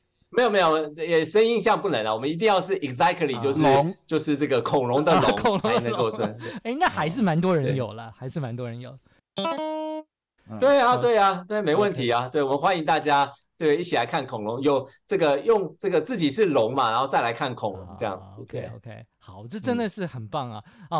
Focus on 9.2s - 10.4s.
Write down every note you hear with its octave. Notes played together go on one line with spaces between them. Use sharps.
G3
E4
C#4
D#4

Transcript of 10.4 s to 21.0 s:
对啊，对啊，对，没问题啊。对，我们欢迎大家。对，一起来看恐龙，有这个用这个自己是龙嘛，然后再来看恐龙这样子。OK OK. 好，这真的是很棒啊、嗯、啊！